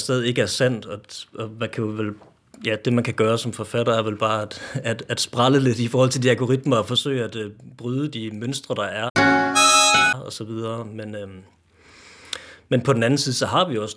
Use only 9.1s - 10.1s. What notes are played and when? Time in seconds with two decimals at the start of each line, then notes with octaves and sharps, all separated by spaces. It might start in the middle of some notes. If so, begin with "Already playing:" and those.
9.16 C#4 F#4
9.56 D#5 G#5 E6
9.94 F#5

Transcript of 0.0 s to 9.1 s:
sted ikke er sandt, og, og man kan jo vel ja, det man kan gøre som forfatter er vel bare at, at, at sprælle lidt i forhold til de algoritmer og forsøge at uh, bryde de mønstre, der er